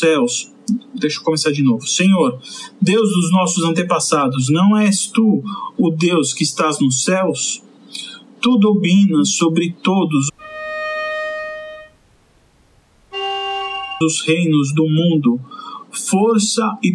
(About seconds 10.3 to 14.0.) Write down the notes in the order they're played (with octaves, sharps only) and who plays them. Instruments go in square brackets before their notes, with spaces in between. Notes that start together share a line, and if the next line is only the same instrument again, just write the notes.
[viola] D#5
[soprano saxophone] G4 [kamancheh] G5 C#6 [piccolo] F7